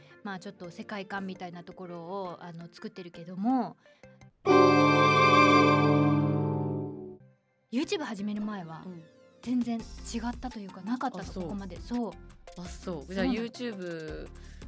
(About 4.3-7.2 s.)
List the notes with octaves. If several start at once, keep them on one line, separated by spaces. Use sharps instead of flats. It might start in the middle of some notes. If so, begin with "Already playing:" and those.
G#2 D3 D4 F#4 G4 C5 D6